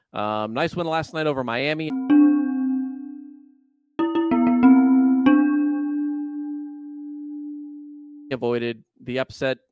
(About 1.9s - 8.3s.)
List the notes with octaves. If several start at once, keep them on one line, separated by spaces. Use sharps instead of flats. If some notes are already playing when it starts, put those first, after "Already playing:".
Already playing: C4
D4
E4
E4
B3
B3
C4
D4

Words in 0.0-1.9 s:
Um, nice win last night over Miami.